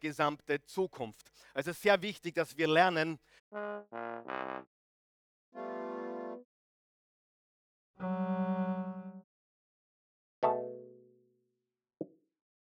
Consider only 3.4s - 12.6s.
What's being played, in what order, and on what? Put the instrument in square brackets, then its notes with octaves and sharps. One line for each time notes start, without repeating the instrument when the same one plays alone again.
[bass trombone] G#3
A#2
C2
[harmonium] G3 A3 F4 [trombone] B3
[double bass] F#3 G3
[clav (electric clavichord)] B2 A3 G#4 A5